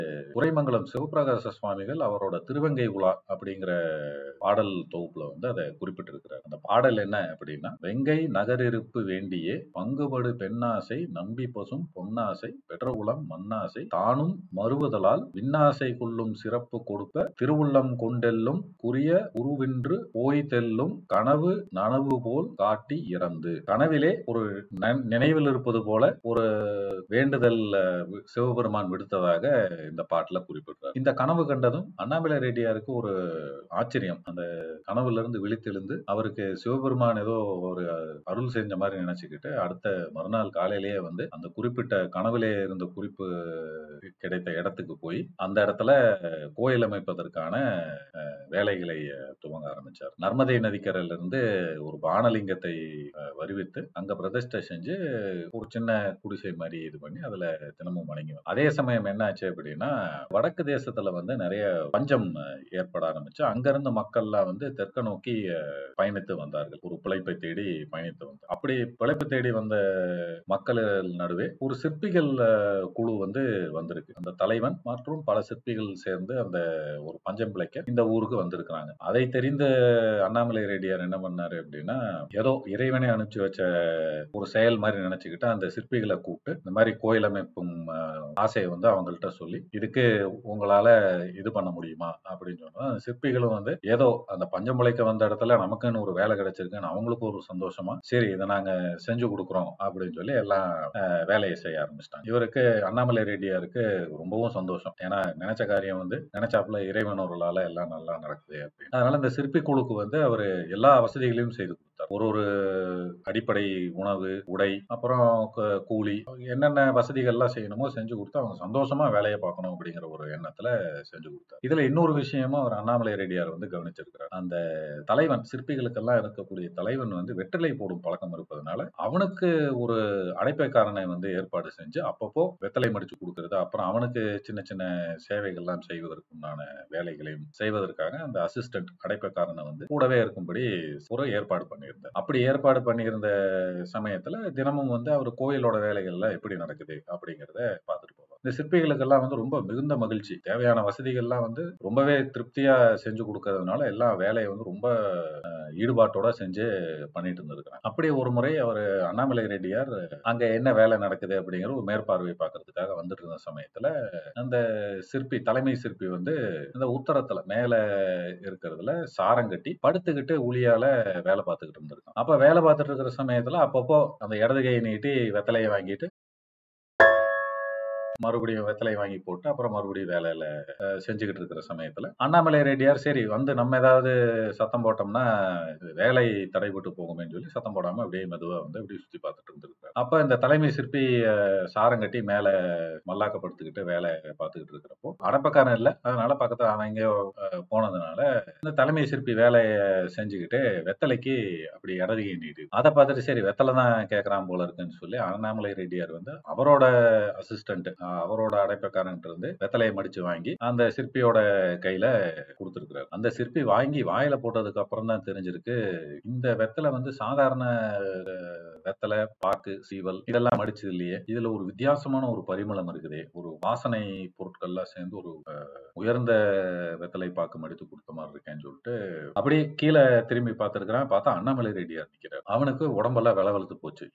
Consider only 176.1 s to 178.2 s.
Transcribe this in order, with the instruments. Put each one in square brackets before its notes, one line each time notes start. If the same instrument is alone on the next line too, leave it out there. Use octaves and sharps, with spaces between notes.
[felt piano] C#5 E5 G#6 A6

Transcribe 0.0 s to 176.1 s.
உரைமங்கலம் சிவபிரகாச சுவாமிகள் அவரோட திருவங்கை உலா அப்படிங்கிற பாடல் தொகுப்புல வந்து அதை குறிப்பிட்டிருக்கிறார். அந்த பாடல் என்ன அப்படின்னா வெங்கை நகரிருப்பு வேண்டியே பங்குபடு பெண்ணாசை நம்பி பசும் பொன்னாசை பெற்றகுலம் மண்ணாசை தானும் மறுவதலால் விண்ணாசை கொள்ளும் சிறப்பு கொடுப்ப திருவுள்ளம் கொண்டெல்லும் குறிய உருவின்று போய் தெல்லும் கனவு நனவு போல் காட்டி இறந்து. கனவிலே ஒரு நன்- நினைவில் இருப்பது போல ஒரு வேண்டுதல் சிவபெரு சிவபெருமான் விடுத்ததாக இந்த பாட்டுல குறிப்பிட்டார் இந்த கனவு கண்டதும் அண்ணாமலை ரெட்டியாருக்கு ஒரு ஆச்சரியம். அந்த கனவுல இருந்து விழித்தெழுந்து அவருக்கு சிவபெருமான் ஏதோ ஒரு அருள் செஞ்ச மாதிரி நினைச்சுக்கிட்டு அடுத்த மறுநாள் காலையிலேயே வந்து அந்த குறிப்பிட்ட கனவுலே இருந்த குறிப்பு கிடைத்த இடத்துக்கு போய் அந்த இடத்துல கோயில் அமைப்பதற்கான வேலைகளை துவங்க ஆரம்பிச்சார். நர்மதை நதிக்கரையில இருந்து ஒரு பானலிங்கத்தை வருவித்து அங்க பிரதிஷ்டை செஞ்சு ஒரு சின்ன குடிசை மாதிரி இது பண்ணி அதுல தினமும் வணங்கி அதே சமயம் என்ன ஆச்சு அப்படின்னா வடக்கு தேசத்துல வந்து நிறைய பஞ்சம் ஏற்பட ஆரம்பிச்சு அங்கிருந்து மக்கள்லாம் வந்து தெற்க நோக்கி பயணித்து வந்தார்கள். ஒரு பிழைப்பை தேடி பயணித்து வந்தார் அப்படி பிழைப்பு தேடி வந்த மக்கள் நடுவே ஒரு சிற்பிகள் குழு வந்து வந்திருக்கு. அந்த தலைவன் மற்றும் பல சிற்பிகள் சேர்ந்து அந்த ஒரு பஞ்சம் பிழைக்க இந்த ஊருக்கு வந்திருக்கிறாங்க. அதை தெரிந்த அண்ணாமலை ரெட்டியார் என்ன பண்ணாரு அப்படின்னா ஏதோ இறைவனை அனுப்பிச்சு வச்ச ஒரு செயல் மாதிரி நினைச்சுக்கிட்டு அந்த சிற்பிகளை கூப்பிட்டு இந்த மாதிரி கோயில் அமைப்பும் ஆசையை வந்து அவங்கள்ட்ட சொல்லி இதுக்கு உங்களால இது பண்ண முடியுமா? அப்படின்னு சொன்னா சிற்பிகளும் வந்து ஏதோ அந்த பஞ்சம் வந்த இடத்துல நமக்குன்னு ஒரு வேலை கிடைச்சிருக்குன்னு அவங்களுக்கு ஒரு சந்தோஷமா சரி இதை நாங்க செஞ்சு கொடுக்குறோம் அப்படின்னு சொல்லி எல்லாம் வேலையை செய்ய ஆரம்பிச்சிட்டாங்க. இவருக்கு அண்ணாமலை ரெட்டியாருக்கு ரொம்பவும் சந்தோஷம். ஏன்னா நினைச்ச காரியம் வந்து நினைச்சாப்புல இறைவன் எல்லாம் நல்லா நடக்குது அப்படின்னு. அதனால இந்த சிற்பி குழுக்கு வந்து அவர் எல்லா வசதிகளையும் செய்து ஒரு ஒரு அடிப்படை உணவு உடை அப்புறம் க- கூலி என்னென்ன வசதிகள்லாம் செய்யணுமோ செஞ்சு கொடுத்து அவங்க சந்தோஷமா வேலையை பார்க்கணும் அப்படிங்கிற ஒரு எண்ணத்துல செஞ்சு கொடுத்தார். இதுல இன்னொரு விஷயமும் அவர் அண்ணாமலை ரெடியார் வந்து கவனிச்சிருக்கிறார். அந்த தலைவன் சிற்பிகளுக்கெல்லாம் இருக்கக்கூடிய தலைவன் வந்து வெற்றிலை போடும் பழக்கம் இருப்பதனால அவனுக்கு ஒரு அடைப்பைக்காரனை வந்து ஏற்பாடு செஞ்சு அப்பப்போ வெத்தலை மடிச்சு கொடுக்கறது அப்புறம் அவனுக்கு சின்ன சின்ன சேவைகள்லாம் செய்வதற்குண்டான வேலைகளையும் செய்வதற்காக அந்த அசிஸ்டன்ட் அடைப்பைக்காரனை வந்து கூடவே இருக்கும்படி ஒரு ஏற்பாடு பண்ணியிருந்தார் அப்படி ஏற்பாடு பண்ணியிருந்த சமயத்துல தினமும் வந்து அவர் கோயிலோட வேலைகள்லாம் எப்படி நடக்குது அப்படிங்கிறத பார்த்துட்டு இந்த சிற்பிகளுக்கெல்லாம் வந்து ரொம்ப மிகுந்த மகிழ்ச்சி. தேவையான வசதிகள்லாம் வந்து ரொம்பவே திருப்தியா செஞ்சு கொடுக்கறதுனால எல்லா வேலையை வந்து ரொம்ப ஈடுபாட்டோட செஞ்சு பண்ணிட்டு இருந்திருக்கிறாங்க. அப்படி ஒரு முறை அவர் அண்ணாமலை ரெட்டியார் அங்க என்ன வேலை நடக்குது? அப்படிங்கிற ஒரு மேற்பார்வை பார்க்கறதுக்காக வந்துட்டு இருந்த சமயத்துல அந்த சிற்பி தலைமை சிற்பி வந்து இந்த உத்தரத்துல மேல இருக்கிறதுல சாரம் கட்டி படுத்துக்கிட்டு உளியால வேலை பார்த்துக்கிட்டு இருந்திருக்கான் அப்ப வேலை பார்த்துட்டு இருக்கிற சமயத்துல அப்பப்போ அந்த இடது கையை நீட்டி வெத்தலையை வாங்கிட்டு